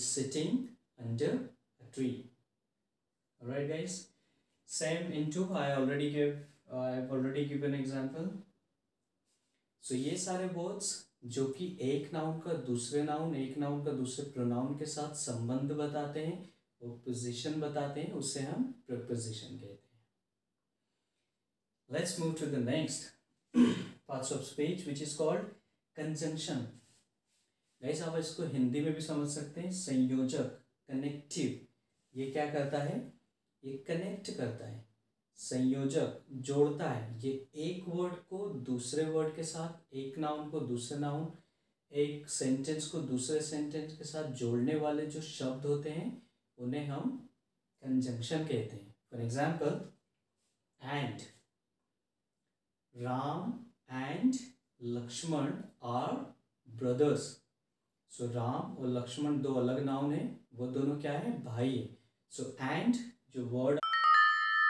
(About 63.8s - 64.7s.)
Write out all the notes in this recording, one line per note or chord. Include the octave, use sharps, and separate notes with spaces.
E6
A#6
D#6
A6